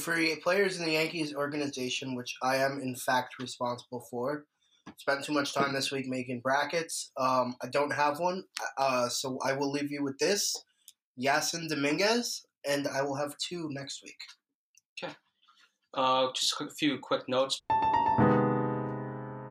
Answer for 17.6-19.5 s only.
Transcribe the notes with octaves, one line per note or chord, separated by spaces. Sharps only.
A5
A5
A#5
A5
C3 D#3 G#3 B3